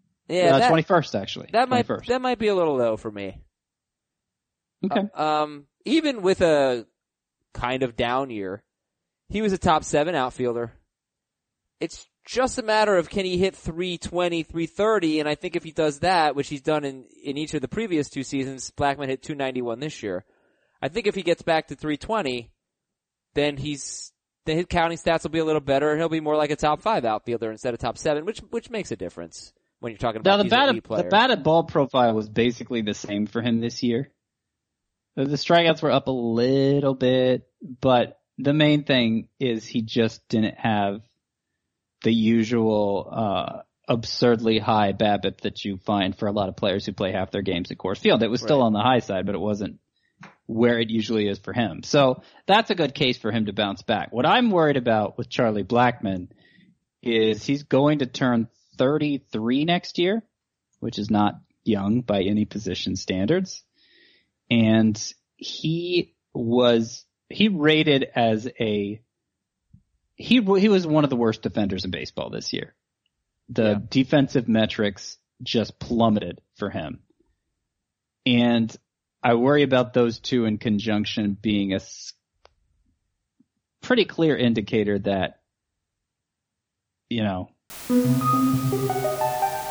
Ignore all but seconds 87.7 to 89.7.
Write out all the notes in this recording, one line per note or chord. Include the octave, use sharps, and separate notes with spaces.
B3
C3
D#6
C4
C3
G4
F#5
D#5
A5
G5